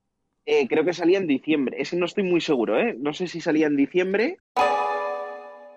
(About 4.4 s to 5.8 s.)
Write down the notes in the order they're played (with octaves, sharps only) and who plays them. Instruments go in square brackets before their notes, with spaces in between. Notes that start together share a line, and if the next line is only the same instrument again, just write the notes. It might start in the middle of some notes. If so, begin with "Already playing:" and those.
[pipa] B3 G#4 D5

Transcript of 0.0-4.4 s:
Eh, creo que salía en diciembre. Ese no estoy muy seguro, ¿eh? No sé si salía en diciembre.